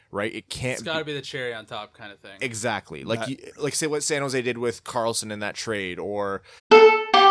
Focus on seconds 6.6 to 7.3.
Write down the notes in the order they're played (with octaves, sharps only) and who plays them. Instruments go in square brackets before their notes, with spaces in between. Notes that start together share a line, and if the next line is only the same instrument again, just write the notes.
[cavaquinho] A4
G4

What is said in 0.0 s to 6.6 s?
right? It can't It's got to be the cherry on top kind of thing. Exactly. Like you, like say what San Jose did with Karlsson in that trade or